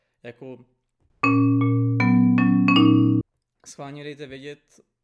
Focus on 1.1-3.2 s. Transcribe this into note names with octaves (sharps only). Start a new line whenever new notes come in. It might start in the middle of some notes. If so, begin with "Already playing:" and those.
A#2 C#4
A#2
F#3 B3
F#3 C#4
C#4
A#2 D#4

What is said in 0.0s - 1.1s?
jako